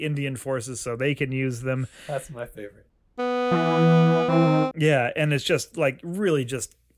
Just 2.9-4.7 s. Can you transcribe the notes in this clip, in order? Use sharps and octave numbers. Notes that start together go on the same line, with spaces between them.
B3
F3
E3
E3 C4
D#3